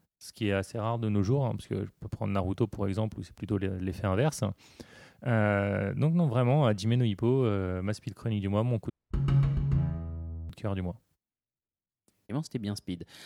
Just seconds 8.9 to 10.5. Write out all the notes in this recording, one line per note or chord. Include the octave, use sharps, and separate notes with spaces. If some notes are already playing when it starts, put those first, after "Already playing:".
C#3
C#3
D#3
C#3
E2